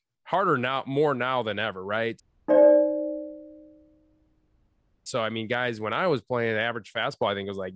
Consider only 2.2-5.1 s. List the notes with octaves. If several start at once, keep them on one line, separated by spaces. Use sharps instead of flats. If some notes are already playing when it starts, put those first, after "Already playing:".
D#4 C5 D5